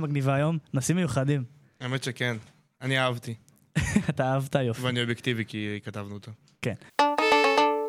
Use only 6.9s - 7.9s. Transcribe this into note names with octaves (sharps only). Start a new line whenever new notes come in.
D4
D#4 A4
D4
C#4
D4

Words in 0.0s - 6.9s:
מגניבה היום? נושאים מיוחדים. האמת שכן, אני אהבתי. אתה אהבת יופי. ואני אובייקטיבי כי כתבנו אותו. כן.